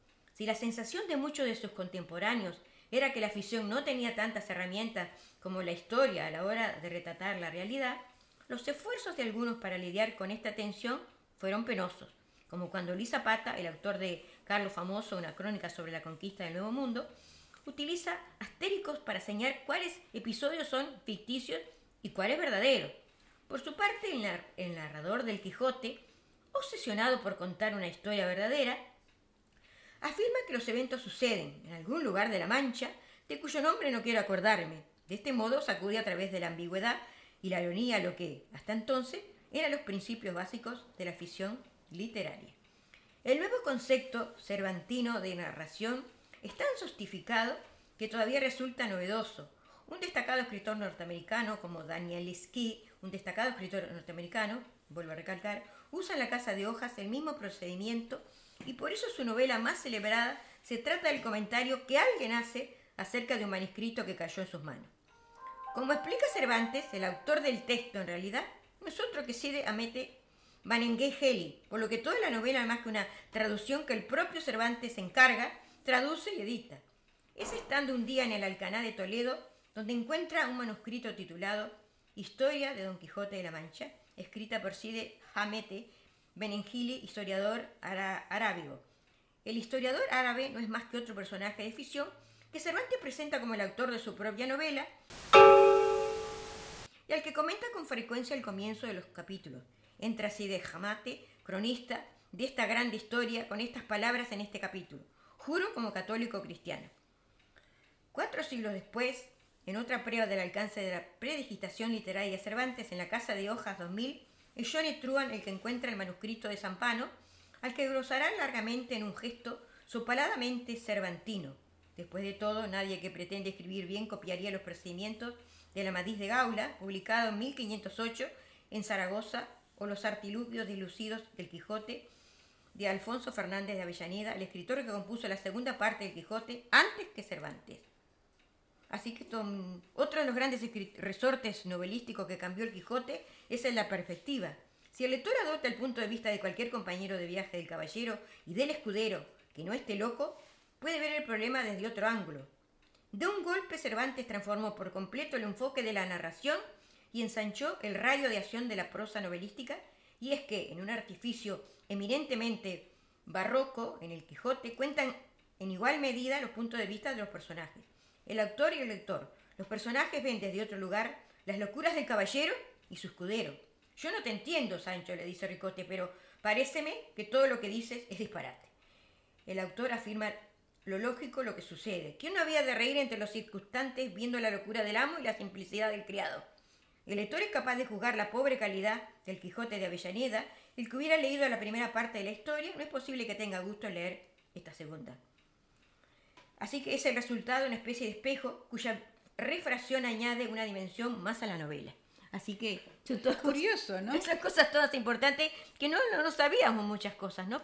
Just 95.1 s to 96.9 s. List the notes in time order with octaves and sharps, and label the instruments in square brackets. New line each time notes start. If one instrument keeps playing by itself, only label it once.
[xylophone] G4 A4 C#5 G#5 D6 E6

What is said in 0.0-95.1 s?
Si la sensación de muchos de sus contemporáneos era que la ficción no tenía tantas herramientas como la historia a la hora de retratar la realidad, los esfuerzos de algunos para lidiar con esta tensión fueron penosos, como cuando Luis Zapata, el autor de Carlos Famoso, una crónica sobre la conquista del Nuevo Mundo, utiliza astéricos para señalar cuáles episodios son ficticios y cuáles verdaderos. Por su parte, el, nar- el narrador del Quijote, obsesionado por contar una historia verdadera, afirma que los eventos suceden en algún lugar de la Mancha, de cuyo nombre no quiero acordarme. De este modo sacude a través de la ambigüedad y la ironía lo que, hasta entonces, eran los principios básicos de la ficción literaria. El nuevo concepto cervantino de narración es tan sostificado que todavía resulta novedoso. Un destacado escritor norteamericano como Daniel Ski, un destacado escritor norteamericano, vuelvo a recalcar, usa en la Casa de Hojas el mismo procedimiento y por eso su novela más celebrada se trata del comentario que alguien hace acerca de un manuscrito que cayó en sus manos. Como explica Cervantes, el autor del texto en realidad no es otro que Cide Amete Banengue por lo que toda la novela más que una traducción que el propio Cervantes encarga, traduce y edita. Es estando un día en el Alcaná de Toledo donde encuentra un manuscrito titulado Historia de Don Quijote de la Mancha, escrita por Cide Hamete Benengili, historiador arábigo. El historiador árabe no es más que otro personaje de ficción que Cervantes presenta como el autor de su propia novela